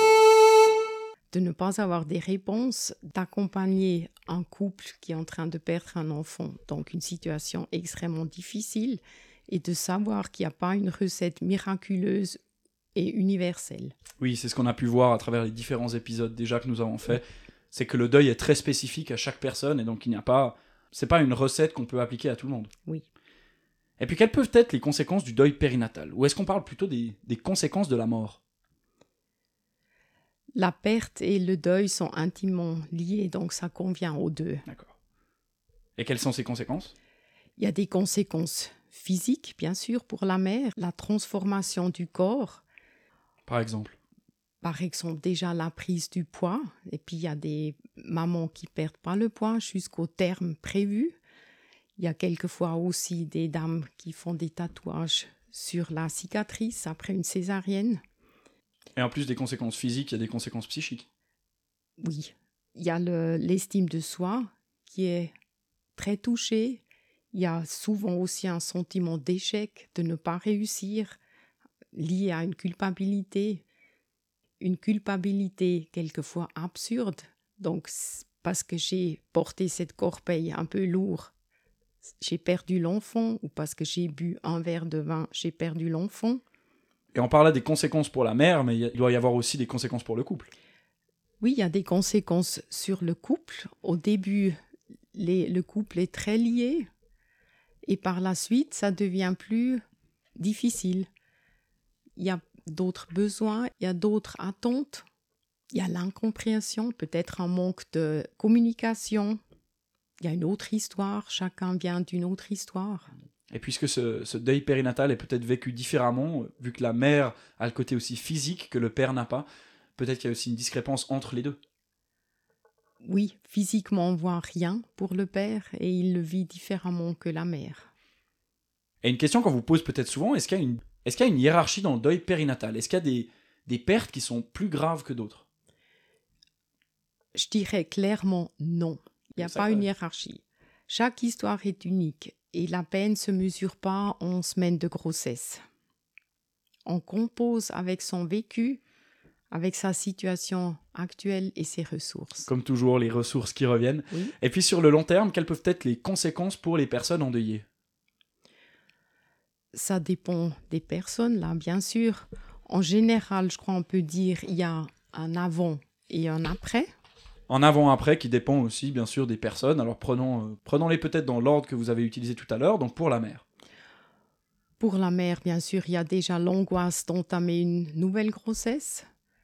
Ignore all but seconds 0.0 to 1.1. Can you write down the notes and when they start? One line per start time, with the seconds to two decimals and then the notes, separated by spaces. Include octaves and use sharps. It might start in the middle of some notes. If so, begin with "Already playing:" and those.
Already playing: A4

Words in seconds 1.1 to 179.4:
de ne pas avoir des réponses, d'accompagner un couple qui est en train de perdre un enfant, donc une situation extrêmement difficile, et de savoir qu'il n'y a pas une recette miraculeuse et universelle. Oui, c'est ce qu'on a pu voir à travers les différents épisodes déjà que nous avons fait. C'est que le deuil est très spécifique à chaque personne et donc il n'y a pas. C'est pas une recette qu'on peut appliquer à tout le monde. Oui. Et puis quelles peuvent être les conséquences du deuil périnatal? Ou est-ce qu'on parle plutôt des, des conséquences de la mort? La perte et le deuil sont intimement liés, donc ça convient aux deux. D'accord. Et quelles sont ces conséquences? Il y a des conséquences physiques, bien sûr, pour la mère, la transformation du corps, Par exemple? Par exemple déjà la prise du poids, et puis il y a des mamans qui perdent pas le poids jusqu'au terme prévu. Il y a quelquefois aussi des dames qui font des tatouages sur la cicatrice après une césarienne. Et en plus des conséquences physiques, il y a des conséquences psychiques. Oui, il y a le- l'estime de soi qui est très touchée. Il y a souvent aussi un sentiment d'échec, de ne pas réussir, lié à une culpabilité. Une culpabilité quelquefois absurde. Donc, parce que j'ai porté cette corbeille un peu lourd, j'ai perdu l'enfant, ou parce que j'ai bu un verre de vin, j'ai perdu l'enfant. Et on parlait des conséquences pour la mère, mais il doit y avoir aussi des conséquences pour le couple. Oui, il y a des conséquences sur le couple. Au début, les- le couple est très lié et par la suite, ça devient plus difficile. Il y a d'autres besoins, il y a d'autres attentes, il y a l'incompréhension, peut-être un manque de communication. Il y a une autre histoire, chacun vient d'une autre histoire. Et puisque ce, ce deuil périnatal est peut-être vécu différemment, vu que la mère a le côté aussi physique que le père n'a pas, peut-être qu'il y a aussi une discrépance entre les deux. Oui, physiquement, on voit rien pour le père et il le vit différemment que la mère. Et une question qu'on vous pose peut-être souvent, est-ce qu'il y a une, est-ce qu'il y a une hiérarchie dans le deuil périnatal? Est-ce qu'il y a des, des pertes qui sont plus graves que d'autres? Je dirais clairement non. Il n'y a Ça, pas une hiérarchie. Chaque histoire est unique et la peine ne se mesure pas en semaines de grossesse. On compose avec son vécu, avec sa situation actuelle et ses ressources. Comme toujours, les ressources qui reviennent. Oui. Et puis sur le long terme, quelles peuvent être les conséquences pour les personnes endeuillées? Ça dépend des personnes, là, bien sûr. En général, je crois on peut dire il y a un avant et un après. En avant-après, qui dépend aussi bien sûr des personnes. Alors prenons, euh, prenons-les peut-être dans l'ordre que vous avez utilisé tout à l'heure, donc pour la mère. Pour la mère, bien sûr, il y a déjà l'angoisse d'entamer une nouvelle grossesse.